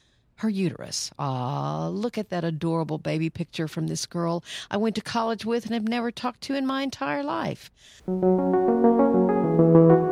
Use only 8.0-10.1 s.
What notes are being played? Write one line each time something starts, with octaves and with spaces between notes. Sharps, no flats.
F#3
F#3
C#4
F#4
A#3
A#3
C#4
F#3
G#4
E3
E3
E3
F#4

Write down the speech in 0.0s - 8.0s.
Her uterus. Ah, look at that adorable baby picture from this girl I went to college with and have never talked to in my entire life.